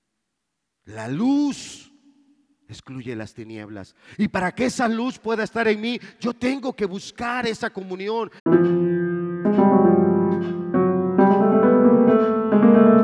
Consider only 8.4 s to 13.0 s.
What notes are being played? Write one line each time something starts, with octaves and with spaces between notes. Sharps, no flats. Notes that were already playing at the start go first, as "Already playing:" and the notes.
E3
F3
G#3
G3
F#3
F3
F#3
G3
G#3
A3
A3
B3
A#3
A3
G#3
A#3
A3
A3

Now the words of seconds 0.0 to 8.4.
La luz excluye las tinieblas. Y para que esa luz pueda estar en mí, yo tengo que buscar esa comunión